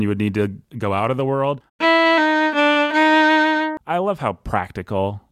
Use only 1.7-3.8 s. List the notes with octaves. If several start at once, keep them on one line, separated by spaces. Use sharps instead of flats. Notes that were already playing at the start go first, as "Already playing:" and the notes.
E4
D#4
D4
D#4